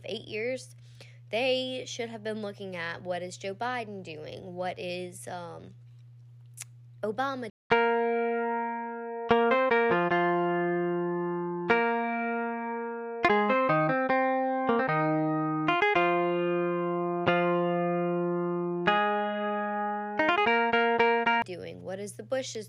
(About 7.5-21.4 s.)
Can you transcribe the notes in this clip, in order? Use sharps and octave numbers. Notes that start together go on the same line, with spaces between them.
A#3 A#4
A#3 A#4
C4 C5
A#3 A#4
F3 F4
F3 F4
A#3 A#4
F4
G#3 G#4
C4 C5
D#3 D#4
C4
C4
A#3
C4
D#3 D#4
F4
G#4
F3 F4
F3 F4
G#3 G#4
D#4
F4
G#4
A#3 A#4
A#3 A#4
A#3 A#4
A#3 A#4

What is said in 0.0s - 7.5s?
eight years they should have been looking at what is Joe Biden doing, what is um, Obama